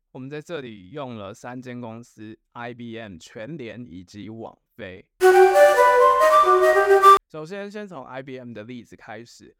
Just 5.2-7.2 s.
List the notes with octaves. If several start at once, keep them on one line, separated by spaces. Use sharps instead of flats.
F#4
G5
D5
B4
C6
D#5
D6
F#4
D#5
G4
G4
D6